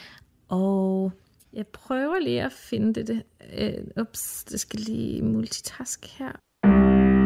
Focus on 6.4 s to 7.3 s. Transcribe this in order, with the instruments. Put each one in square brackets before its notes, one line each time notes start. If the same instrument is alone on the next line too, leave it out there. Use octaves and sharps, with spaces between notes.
[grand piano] C2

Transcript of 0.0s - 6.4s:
og jeg prøver lige at finde det. det uh, ups, det skal lige multitask her.